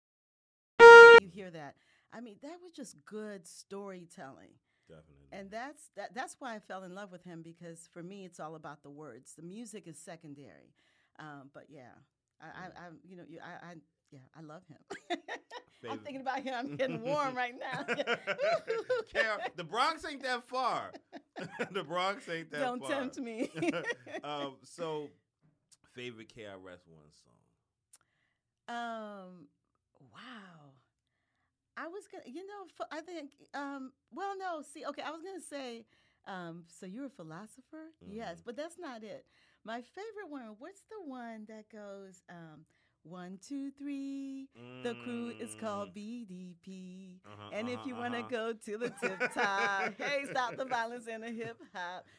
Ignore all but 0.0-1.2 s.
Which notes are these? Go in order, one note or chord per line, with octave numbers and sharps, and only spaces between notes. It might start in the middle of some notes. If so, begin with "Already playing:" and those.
A#4